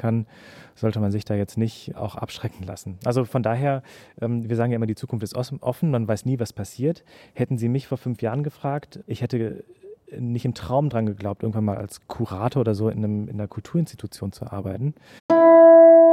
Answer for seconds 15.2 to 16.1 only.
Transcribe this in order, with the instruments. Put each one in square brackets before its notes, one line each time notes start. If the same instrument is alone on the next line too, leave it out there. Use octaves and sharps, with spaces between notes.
[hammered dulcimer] E4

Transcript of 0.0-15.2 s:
kann, sollte man sich da jetzt nicht auch abschrecken lassen. Also von daher, ähm, wir sagen ja immer, die Zukunft ist offen, man weiß nie, was passiert. Hätten Sie mich vor fünf Jahren gefragt, ich hätte nicht im Traum dran geglaubt, irgendwann mal als Kurator oder so in, einem, in einer Kulturinstitution zu arbeiten.